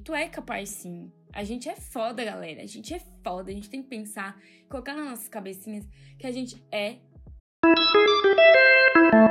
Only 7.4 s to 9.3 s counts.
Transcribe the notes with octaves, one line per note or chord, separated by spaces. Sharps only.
E4
E6
G#4
D6
G4
E5
C5
E4
A3